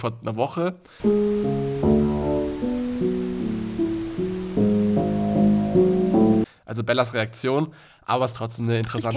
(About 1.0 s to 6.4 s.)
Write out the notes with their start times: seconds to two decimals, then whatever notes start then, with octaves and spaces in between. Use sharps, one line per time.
1.04 G#3
1.43 C#3
1.83 D2
2.22 D4
2.62 B3
3.01 F#3
3.40 A2
3.79 E4
4.18 F#3
4.57 G#2
4.97 G#1
5.35 G#1
5.75 F#3
6.14 A2